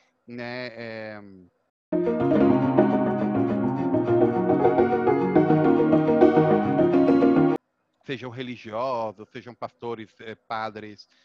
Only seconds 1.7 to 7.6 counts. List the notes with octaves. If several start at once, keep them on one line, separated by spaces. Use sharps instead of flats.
F3 D#4
A#3
C#3 F4
G#3 D#4
C#4 F4
C3
C3
G#3 D#4 F#4
G#3
G#3
G#3
A#2 C#4 F4
G#3
C3
F3
A#2 D#4
A#2 F4
A#3 D#4 F#4
F#3
C#3 D#4 F#4
G#4
C#3 F#4 A#4
A#3 F#4 A#4
A#3
C#3 F4 G#4
F#3
D#3 D#4 F#4
D#3
A#3 C#4 F4
A#3
D#3 D#4
A#3
A#3 D#4 F#4
D#3
G#3
C#3
F3 D#4
F3 C#4 F4
A#3 C#4 F4
A#3 C#4 F4
D#3 C#4 F4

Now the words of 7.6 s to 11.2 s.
sejam religiosos, sejam pastores, é, padres,